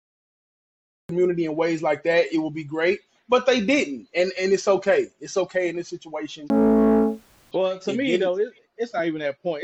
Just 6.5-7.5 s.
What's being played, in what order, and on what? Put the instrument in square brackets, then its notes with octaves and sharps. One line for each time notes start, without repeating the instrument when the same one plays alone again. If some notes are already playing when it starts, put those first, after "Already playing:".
Already playing: [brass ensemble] A3 C#4